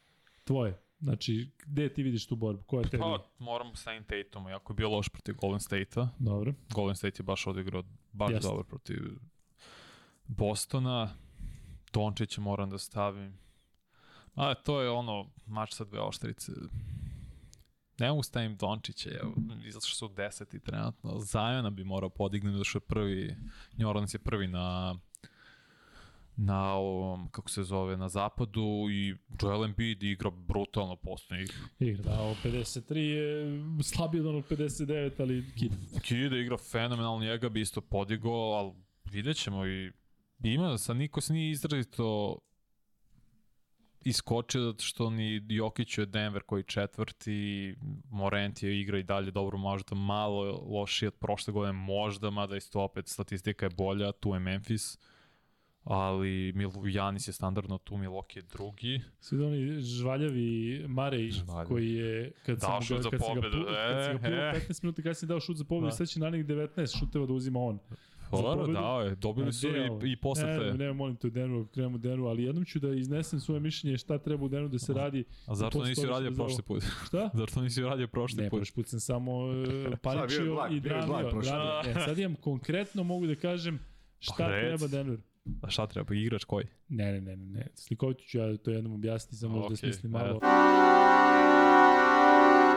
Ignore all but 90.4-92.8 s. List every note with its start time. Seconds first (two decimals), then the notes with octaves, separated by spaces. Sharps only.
90.43 G3 C4 D4 F#4 G4